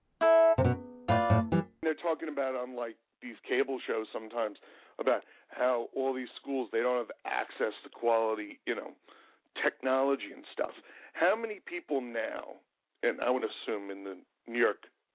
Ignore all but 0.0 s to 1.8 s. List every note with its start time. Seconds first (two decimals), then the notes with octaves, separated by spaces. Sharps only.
0.21 E4 A4 E5
0.58 C3
0.64 B2
1.08 A2 F4 B4 D5
1.30 A2
1.52 E3 G3